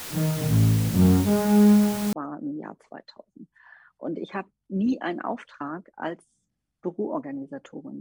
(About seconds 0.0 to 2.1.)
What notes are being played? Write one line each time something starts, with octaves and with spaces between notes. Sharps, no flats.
D#3
A1
F#2
G#3